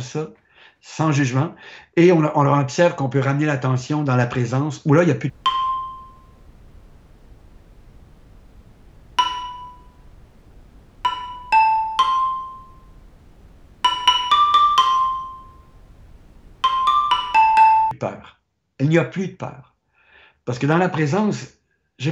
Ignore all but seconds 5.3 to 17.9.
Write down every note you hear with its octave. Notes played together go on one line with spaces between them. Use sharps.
C6
B5
B5
A5
C6
B5
B5
D6
D6
C6
C6
D6
B5
A5
A5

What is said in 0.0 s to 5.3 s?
ça sans jugement, et on, on observe qu'on peut ramener l'attention dans la présence où là, il n'y a plus